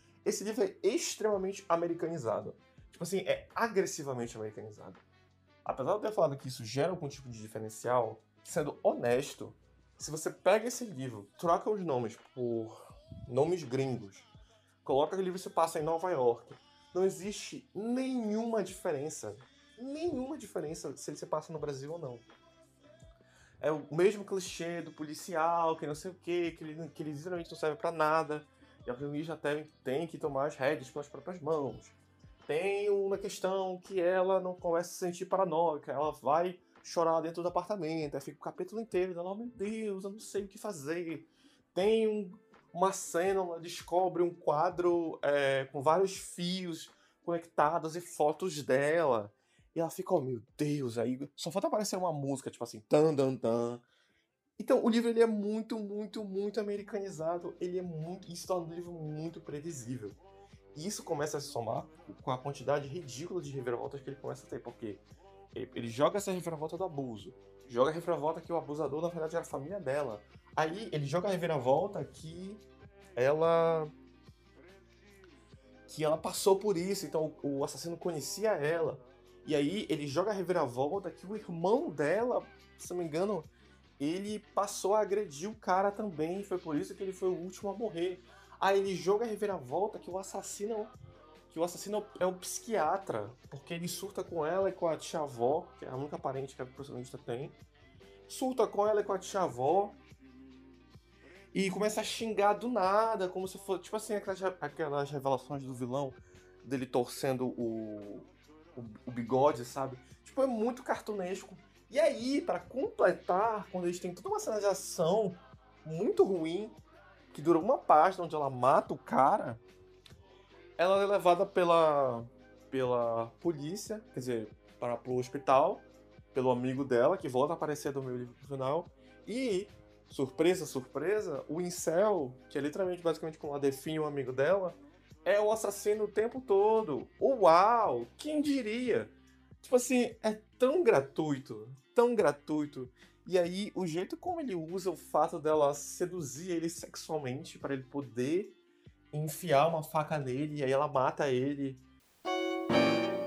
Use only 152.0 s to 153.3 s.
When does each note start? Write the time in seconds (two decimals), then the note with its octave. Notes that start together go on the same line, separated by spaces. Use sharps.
152.25 E4 F#4 C#5 F#5
152.69 A#2 E3 F3 G3 C#4 D5 G5